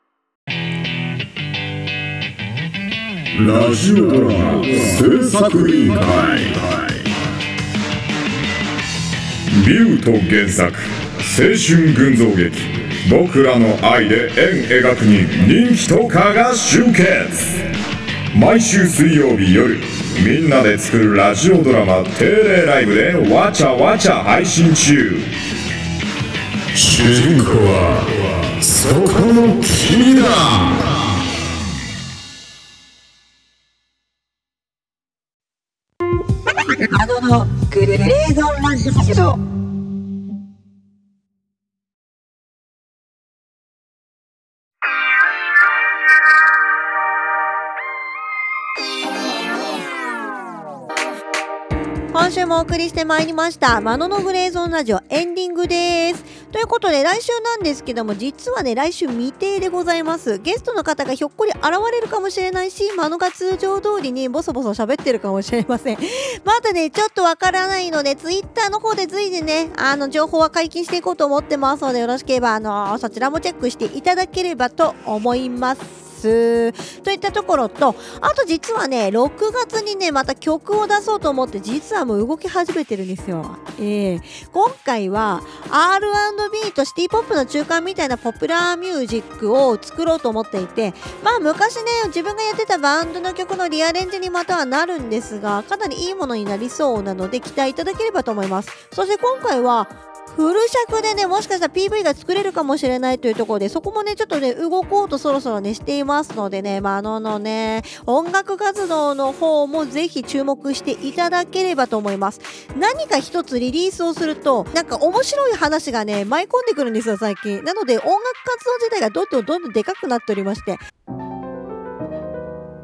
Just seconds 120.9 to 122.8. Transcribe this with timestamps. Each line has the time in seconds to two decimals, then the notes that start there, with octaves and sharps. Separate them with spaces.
121.07 C2 C3 F#3 G5
121.19 A5
121.31 G5
121.43 C5
121.54 B4
121.64 G4
121.69 A4
121.85 B4
122.00 D#2 D#3 F#3 D#5
122.11 D#5
122.22 C5
122.34 B4
122.46 B4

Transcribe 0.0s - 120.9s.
ラジオドラマ制作委員会。ビュート原作青春群像劇。僕らの愛で円描くに人気トーカーが集結毎週水曜日夜みんなで作るラジオドラマ定例ライブでわちゃわちゃ配信中。主人公はそこの君だ。あののグレーゾーンラジオ週もお送りしてまいりました。マノのグレーゾーンラジオエンディングです。ということで来週なんですけども実はね来週未定でございます。ゲストの方がひょっこり現れるかもしれないし、マノが通常通りにボソボソ喋ってるかもしれません。まだねちょっとわからないのでツイッターの方で随時ねあの情報は解禁していこうと思ってますのでよろしければあのそちらもチェックしていただければと思います。といったところとあと実はね6月にねまた曲を出そうと思って実はもう動き始めてるんですよ。えー、今回は R&B とシティポップの中間みたいなポピュラーミュージックを作ろうと思っていてまあ昔ね自分がやってたバンドの曲のリアレンジにまたはなるんですがかなりいいものになりそうなので期待いただければと思います。そして今回は フル尺でね、もしかしたら PV が作れるかもしれないというところで、そこもね、ちょっとね、動こうとそろそろね、していますのでね、まあ、あののね、音楽活動の方もぜひ注目していただければと思います。何か一つリリースをすると、なんか面白い話がね、舞い込んでくるんですよ、最近。なので、音楽活動自体がどんどんどんどんでかくなっておりまして、